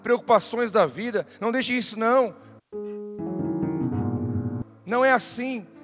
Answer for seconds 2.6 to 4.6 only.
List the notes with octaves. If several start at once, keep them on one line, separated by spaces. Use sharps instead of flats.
G#3
E3
F#3
D#3
E3
D#3
C#3
B2
G#2
A#2
G#2
A#2